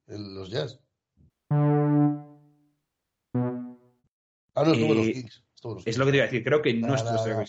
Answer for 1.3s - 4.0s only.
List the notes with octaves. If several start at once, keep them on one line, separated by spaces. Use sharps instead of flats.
D3
B2